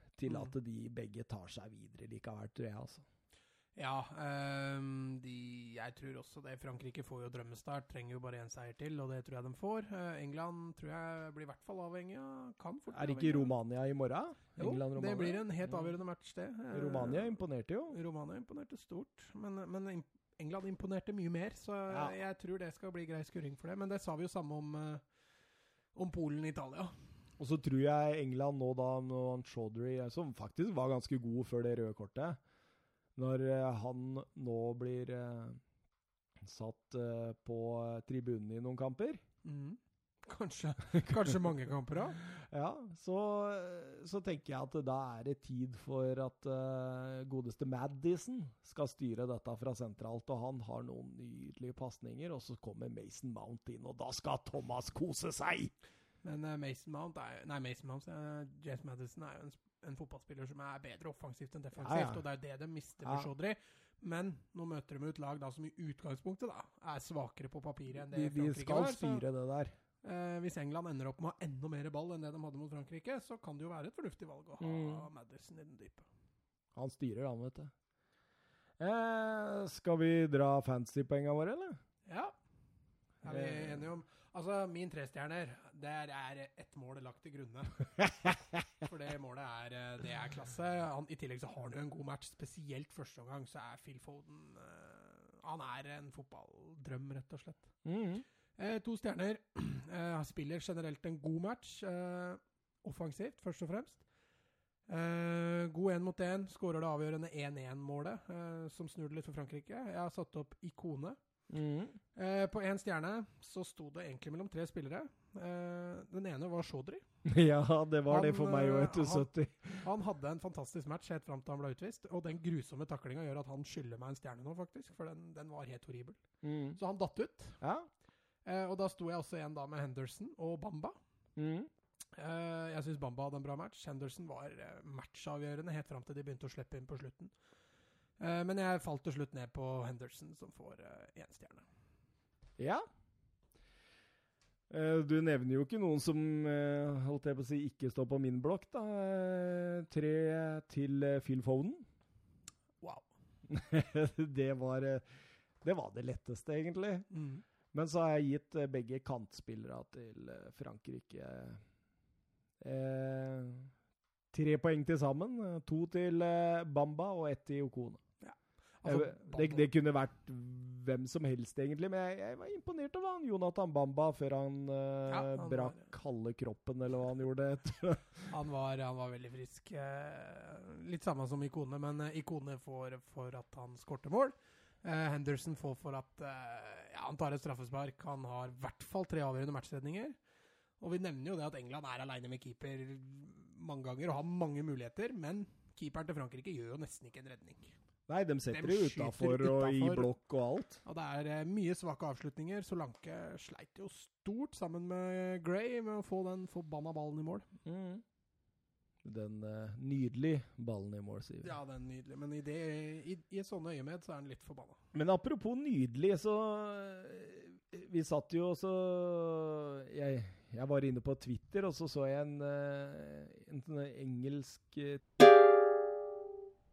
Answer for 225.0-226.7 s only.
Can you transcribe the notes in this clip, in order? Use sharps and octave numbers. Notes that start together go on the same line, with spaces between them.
G4 G#4 D5 F5